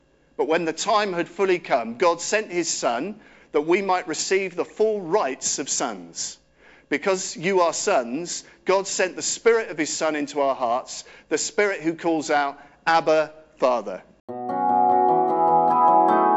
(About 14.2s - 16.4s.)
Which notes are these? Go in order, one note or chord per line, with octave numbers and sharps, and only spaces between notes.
B2
F#3 C#4 F#4
B2
F#3 C#4 F#4
E3
B3 E4 G#4
E3
B3 E4 G#4
F#3
A3 D#4 G#4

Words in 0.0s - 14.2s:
But when the time had fully come, God sent his Son that we might receive the full rights of sons. Because you are sons, God sent the Spirit of his Son into our hearts, the Spirit who calls out, Abba, Father.